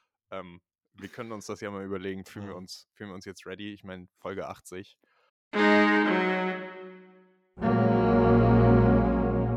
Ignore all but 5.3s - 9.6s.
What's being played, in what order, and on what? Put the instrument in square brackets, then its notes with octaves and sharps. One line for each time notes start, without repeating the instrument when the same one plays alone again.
[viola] G#3 D#4
F#3
[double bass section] A#1 F#3 G#3 A#3 C#4